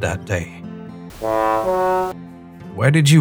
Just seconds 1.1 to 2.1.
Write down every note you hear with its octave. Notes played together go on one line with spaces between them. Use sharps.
A2
F#3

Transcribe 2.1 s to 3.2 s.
Where did you